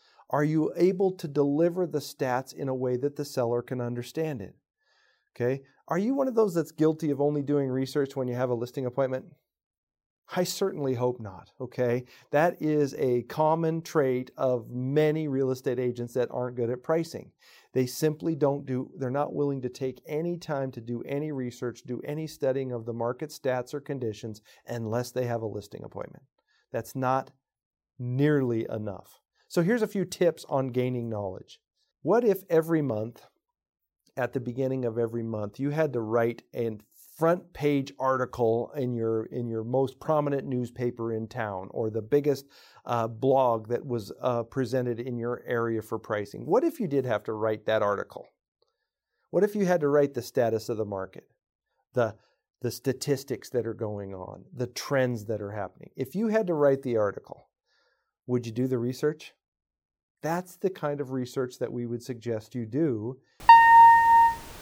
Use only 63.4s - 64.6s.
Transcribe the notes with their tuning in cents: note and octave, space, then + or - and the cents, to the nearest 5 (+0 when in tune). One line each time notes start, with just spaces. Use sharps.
A#5 -20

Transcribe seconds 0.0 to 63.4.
Are you able to deliver the stats in a way that the seller can understand it? Okay. Are you one of those that's guilty of only doing research when you have a listing appointment? I certainly hope not. Okay. That is a common trait of many real estate agents that aren't good at pricing. They simply don't do, they're not willing to take any time to do any research, do any studying of the market stats or conditions unless they have a listing appointment. That's not nearly enough. So here's a few tips on gaining knowledge. What if every month at the beginning of every month, you had to write a front page article in your in your most prominent newspaper in town or the biggest uh, blog that was uh, presented in your area for pricing. What if you did have to write that article? What if you had to write the status of the market, the the statistics that are going on, the trends that are happening? If you had to write the article, would you do the research? That's the kind of research that we would suggest you do